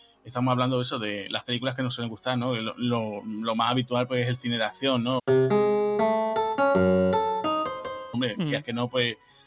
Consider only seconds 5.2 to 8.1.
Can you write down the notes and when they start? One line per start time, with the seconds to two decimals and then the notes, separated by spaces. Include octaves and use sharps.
5.28 C3
5.51 G#3
5.99 A3
6.36 A4
6.58 C#4
6.75 F#2
7.13 A4
7.44 D#4
7.66 C5
7.85 C5